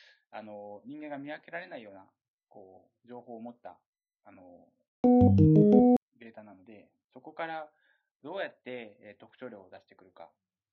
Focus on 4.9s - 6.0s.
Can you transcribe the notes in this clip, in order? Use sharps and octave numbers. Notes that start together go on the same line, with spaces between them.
B3
G2
D#3
G#3
B3